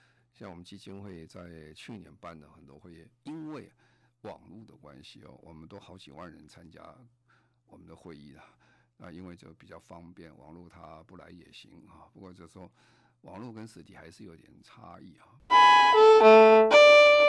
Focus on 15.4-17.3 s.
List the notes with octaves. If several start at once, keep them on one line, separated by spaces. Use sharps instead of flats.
G#5 B5
A4
A3
D5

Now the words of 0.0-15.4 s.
像我们基金会在去年办的很多会议，因为网络的关系哦，我们都好几万人参加。我们的会议了，那因为就比较方便，网络他不来也行啊。不过就说网络跟实体还是有点差异啊。